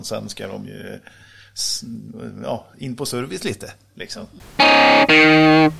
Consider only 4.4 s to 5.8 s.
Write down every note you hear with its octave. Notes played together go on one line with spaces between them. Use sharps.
C#4 D#4
D#3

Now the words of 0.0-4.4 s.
sen ska de ju ja, in på service lite. Liksom.